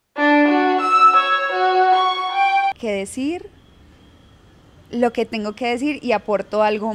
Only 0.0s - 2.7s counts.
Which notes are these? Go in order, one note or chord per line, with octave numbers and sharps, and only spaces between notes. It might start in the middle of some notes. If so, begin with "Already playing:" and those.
D4
F#4
E6
C#5
F#4
C#6
G5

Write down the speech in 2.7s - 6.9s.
que decir lo que tengo que decir y aporto algo